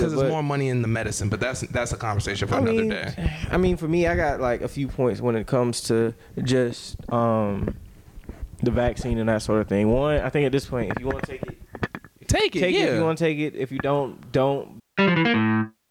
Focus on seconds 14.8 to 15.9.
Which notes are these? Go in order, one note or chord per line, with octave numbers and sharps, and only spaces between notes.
G3
F3
E3
A#3
A2